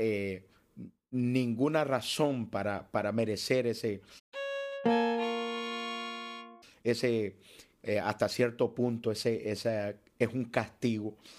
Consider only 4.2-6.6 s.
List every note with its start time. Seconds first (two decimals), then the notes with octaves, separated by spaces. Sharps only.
4.33 C#5
4.86 A#3 A4 G#5
5.19 F4 C#6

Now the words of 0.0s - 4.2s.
Eh, ninguna razón para, para merecer ese,